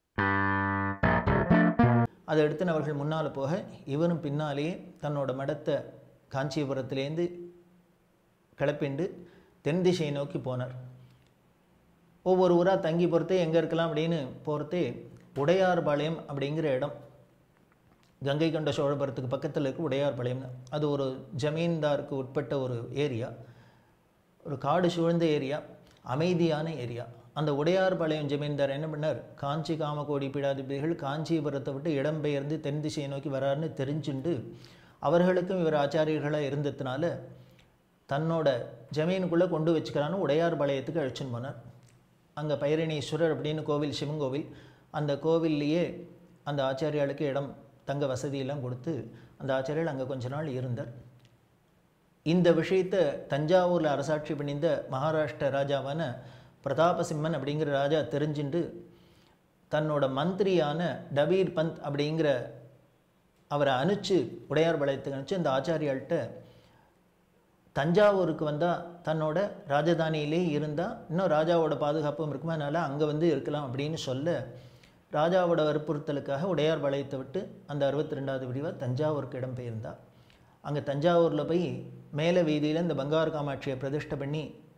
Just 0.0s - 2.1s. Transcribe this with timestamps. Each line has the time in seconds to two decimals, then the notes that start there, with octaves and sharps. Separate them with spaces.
0.18 G2
1.03 A#1 G2
1.26 D1 C2
1.50 F3 A3 C4 D4
1.79 A#2 A#3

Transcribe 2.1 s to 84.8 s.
அதை எடுத்துனவர்கள் அவர்கள் முன்னால் போக இவரும் பின்னாலேயே தன்னோட மடத்தை காஞ்சிபுரத்திலேருந்து கிளப்பிண்டு தென் திசையை நோக்கி போனார். ஒவ்வொரு ஊராக தங்கி பொறுத்தே எங்கே இருக்கலாம் அப்படின்னு போகிறதே உடையார்பாளையம் அப்படிங்கிற இடம். கங்கை கொண்ட சோழபுரத்துக்கு பக்கத்தில் இருக்க உடையார்பாளையம் அது ஒரு ஜமீன்தாருக்கு உட்பட்ட ஒரு ஏரியா. ஒரு காடு சூழ்ந்த ஏரியா அமைதியான ஏரியா. அந்த உடையார்பாளையம் ஜமீன்தார் என்ன பண்ணார்? காஞ்சி காமகோடி பீடாதிபதிகள் காஞ்சிபுரத்தை விட்டு இடம்பெயர்ந்து தென் திசையை நோக்கி வராருன்னு தெரிஞ்சுண்டு அவர்களுக்கும் இவர் ஆச்சாரியர்களாக இருந்ததுனால தன்னோட ஜமீனுக்குள்ளே கொண்டு வச்சுக்கிறான்னு உடையார்பாளையத்துக்கு அழைச்சின்னு போனார். அங்கே பைரணீஸ்வரர் அப்படின்னு கோவில் சிவன் கோவில். அந்த கோவில்லையே அந்த ஆச்சாரியாளுக்கு இடம் தங்க வசதியெல்லாம் கொடுத்து அந்த ஆச்சாரியால் அங்கே கொஞ்ச நாள் இருந்தார். இந்த விஷயத்தை தஞ்சாவூரில் அரசாட்சி பணிந்த மகாராஷ்டிர ராஜாவான பிரதாபசிம்மன் அப்படிங்கிற ராஜா தெரிஞ்சுண்டு தன்னோட மந்திரியான டபீர் பந்த் அப்படிங்கிற அவரை அனுச்சு உடையார் பாளையத்துக்கு அனுப்பிச்சு அந்த ஆச்சாரியாள்கிட்ட தஞ்சாவூருக்கு வந்தால் தன்னோட ராஜதானியிலே இருந்தால் இன்னும் ராஜாவோட பாதுகாப்பும் இருக்குமா? அதனால் அங்கே வந்து இருக்கலாம் அப்படின்னு சொல்ல ராஜாவோட வற்புறுத்தலுக்காக உடையார் பாளையத்தை விட்டு அந்த அறுபத்தி ரெண்டாவது விடிவாக தஞ்சாவூருக்கு இடம் பெயர்ந்தா அங்கே தஞ்சாவூரில் போய் மேலே வீதியில் இந்த பங்காரு காமாட்சியை பிரதிஷ்டை பண்ணி